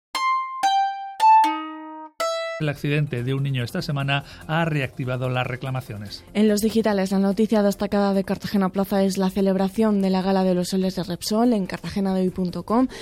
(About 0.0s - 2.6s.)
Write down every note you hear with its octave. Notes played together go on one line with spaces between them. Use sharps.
C6
G5
A5
D#4
E5